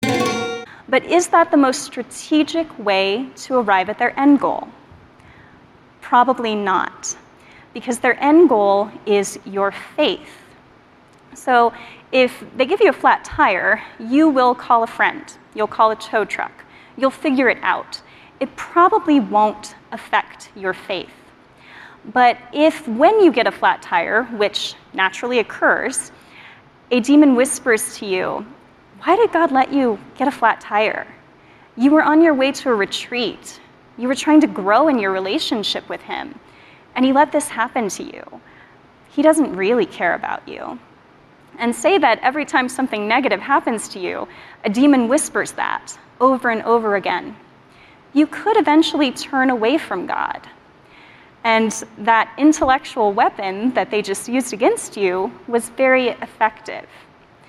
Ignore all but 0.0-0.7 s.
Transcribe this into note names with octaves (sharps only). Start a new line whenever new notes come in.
C4
B3
F4
F#4
A#4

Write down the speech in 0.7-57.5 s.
But is that the most strategic way to arrive at their end goal? Probably not, because their end goal is your faith. So, if they give you a flat tire, you will call a friend, you'll call a tow truck, you'll figure it out. It probably won't affect your faith. But if, when you get a flat tire, which naturally occurs, a demon whispers to you, Why did God let you get a flat tire? You were on your way to a retreat. You were trying to grow in your relationship with Him. And He let this happen to you. He doesn't really care about you. And say that every time something negative happens to you, a demon whispers that over and over again. You could eventually turn away from God and that intellectual weapon that they just used against you was very effective.